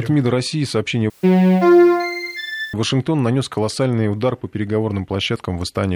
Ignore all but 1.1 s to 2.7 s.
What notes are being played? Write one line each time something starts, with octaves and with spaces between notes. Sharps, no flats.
F#3
F4
C7
A6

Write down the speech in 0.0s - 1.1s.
от МИДа России сообщение.